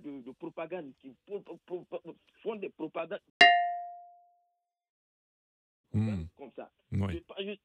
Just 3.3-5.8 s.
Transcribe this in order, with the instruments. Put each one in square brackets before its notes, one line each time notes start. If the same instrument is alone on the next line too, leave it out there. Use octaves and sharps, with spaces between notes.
[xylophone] F5 A6 A#6 C7 F7